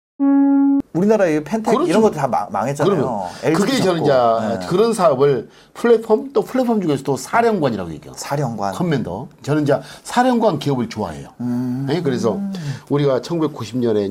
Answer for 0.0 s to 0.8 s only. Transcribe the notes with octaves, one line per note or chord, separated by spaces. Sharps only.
C#4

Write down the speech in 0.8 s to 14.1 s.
우리나라 이 팬택 그렇죠. 이런 것도 다 망, 망했잖아요. 그게 저는. 이제 예. 그런 사업을 플랫폼 또 플랫폼 중에서도 사령관이라고 얘기해요. 사령관. commander. 저는 이제 사령관 기업을 좋아해요. 음. 네, 그래서 우리가 1990년에